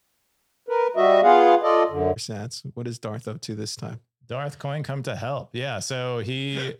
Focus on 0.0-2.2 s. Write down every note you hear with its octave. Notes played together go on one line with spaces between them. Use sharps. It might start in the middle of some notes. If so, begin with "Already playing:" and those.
A#4 B4
G3 F#4 D#5 E5
B3 F4 G#4 F5 F#5
F4 A4 D5 D#5
F#2 D3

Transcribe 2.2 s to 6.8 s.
sats. What is Darth up to this time? Darth Coin come to help. Yeah. So he,